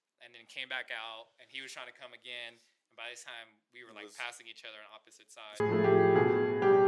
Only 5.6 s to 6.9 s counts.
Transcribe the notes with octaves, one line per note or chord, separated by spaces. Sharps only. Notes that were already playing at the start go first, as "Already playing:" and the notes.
Already playing: A2 G#4
F3 A3
G4
B2 G#4
G3 G4